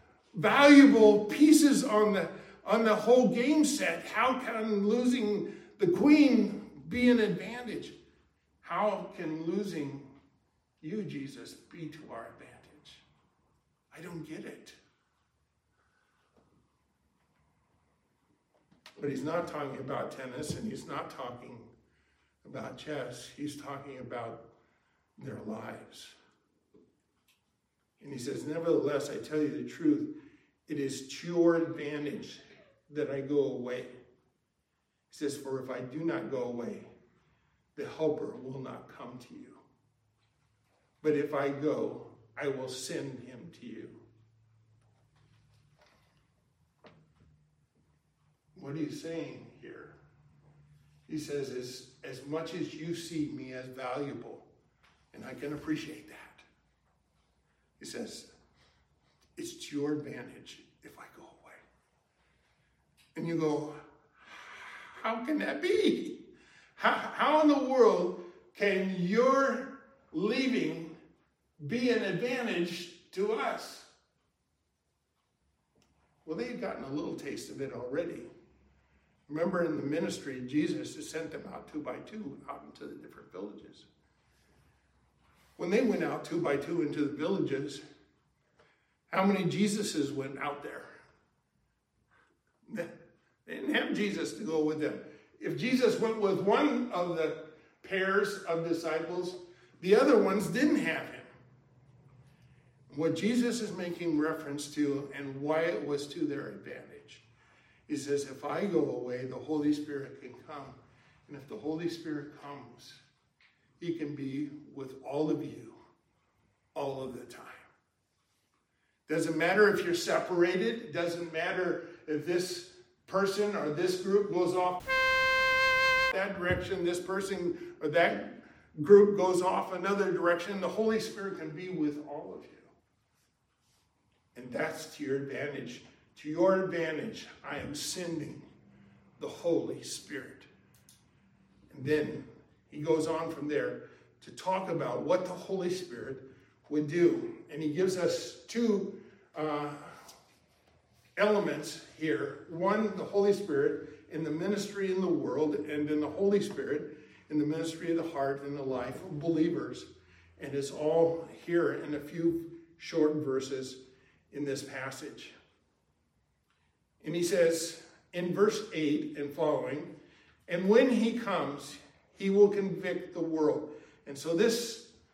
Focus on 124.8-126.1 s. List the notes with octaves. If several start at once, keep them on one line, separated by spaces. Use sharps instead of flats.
C5